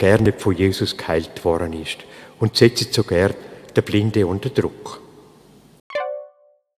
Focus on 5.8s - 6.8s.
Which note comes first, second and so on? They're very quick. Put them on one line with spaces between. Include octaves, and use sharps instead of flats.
C#6 C6 D5 C5 F#5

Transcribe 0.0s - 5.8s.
gerne von Jesus geheilt worden ist und setzen sogar den Blinde unter Druck.